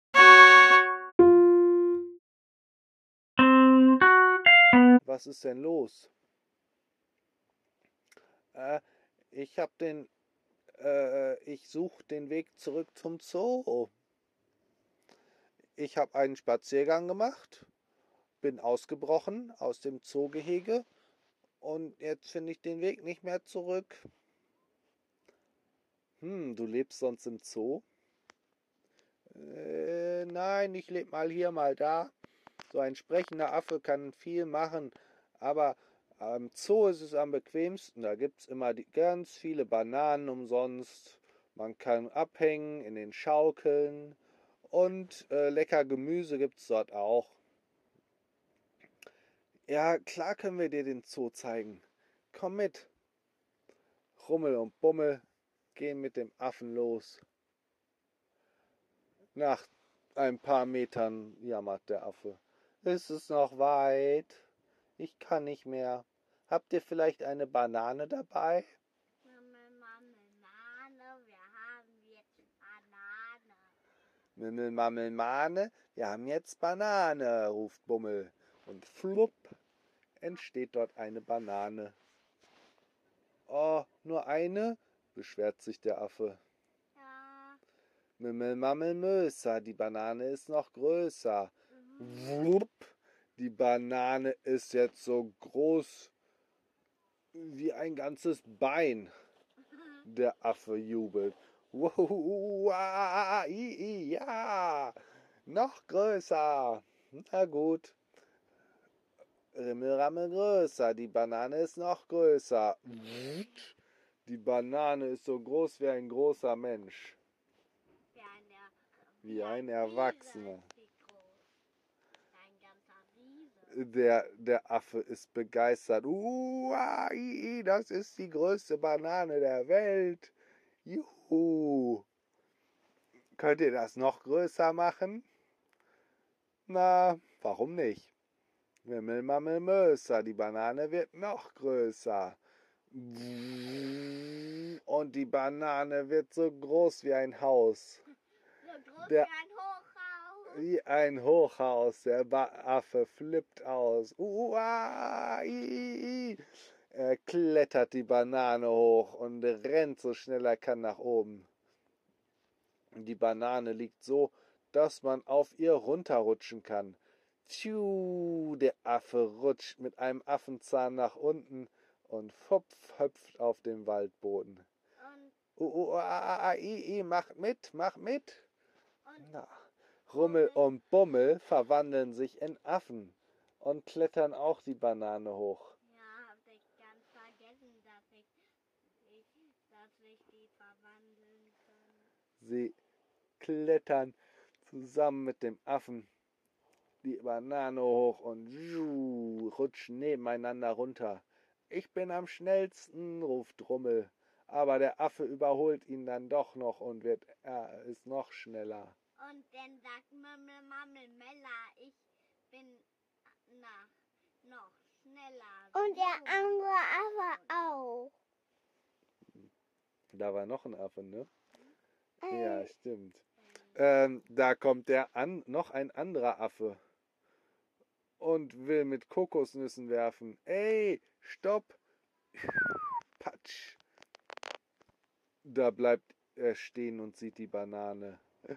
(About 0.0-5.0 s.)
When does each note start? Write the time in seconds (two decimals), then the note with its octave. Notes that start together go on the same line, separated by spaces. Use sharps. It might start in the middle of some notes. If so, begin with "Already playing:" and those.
0.14 F#4 C#5
1.19 F4
3.39 C4
4.01 F#4
4.46 F5
4.73 B3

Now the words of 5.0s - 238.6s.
Was ist denn los? Äh, ich hab den äh, ich suche den Weg zurück zum Zoo. Ich habe einen Spaziergang gemacht, bin ausgebrochen aus dem Zoogehege und jetzt finde ich den Weg nicht mehr zurück. Hm, du lebst sonst im Zoo? Äh, nein, ich lebe mal hier, mal da. So ein sprechender Affe kann viel machen, aber am Zoo ist es am bequemsten. Da gibt es immer die, ganz viele Bananen umsonst. Man kann abhängen in den Schaukeln. Und äh, lecker Gemüse gibt es dort auch. Ja, klar können wir dir den Zoo zeigen. Komm mit. Rummel und Bummel gehen mit dem Affen los. Nach ein paar Metern jammert der Affe. Ist es noch weit? Ich kann nicht mehr. Habt ihr vielleicht eine Banane dabei? Marmelade, wir haben jetzt Banane. Mimmel, Mammel, Mane, wir haben jetzt Banane, ruft Bummel. Und flupp entsteht dort eine Banane. Oh, nur eine? beschwert sich der Affe. Ja. Mimmel, Mammel, Möser, die Banane ist noch größer. Mhm. Wupp, die Banane ist jetzt so groß wie ein ganzes Bein. Der Affe jubelt. Wow, ja, noch größer. Na gut. Rimmelrammel größer. Die Banane ist noch größer. Die Banane ist so groß wie ein großer Mensch. Wie ein Erwachsener. Der, der Affe ist begeistert. Uai, das ist die größte Banane der Welt. Juhu. Könnt ihr das noch größer machen? Na, warum nicht? Wimmel, Mammel, Möser, die Banane wird noch größer. Und die Banane wird so groß wie ein Haus. So groß Der- wie ein Hochhaus. Wie ein Hochhaus. Der ba Affe flippt aus. Uah, i, i. Er klettert die Banane hoch und rennt so schnell er kann nach oben. Die Banane liegt so, dass man auf ihr runterrutschen kann. Tschu, der Affe rutscht mit einem Affenzahn nach unten und fopf hüpft auf dem Waldboden. Und, Uh, uh, macht mit, macht mit. und Na, Rummel und Bummel verwandeln sich in Affen und klettern auch die Banane hoch. ja, hab ich ganz vergessen, dass ich, ich dass ich die verwandeln kann. Sie klettern zusammen mit dem Affen die Banane hoch und rutschen nebeneinander runter. Ich bin am schnellsten, ruft Rummel. Aber der Affe überholt ihn dann doch noch und wird, er ist noch schneller. Und dann sagt Mümmel, Mammel, Mella, ich bin nach, noch schneller. Und der andere aber auch. Da war noch ein Affe, ne? Äh, Ja, stimmt. Ähm, da kommt der an, noch ein anderer Affe und will mit Kokosnüssen werfen. Ey, stopp! Patsch! Da bleibt er stehen und sieht die Banane.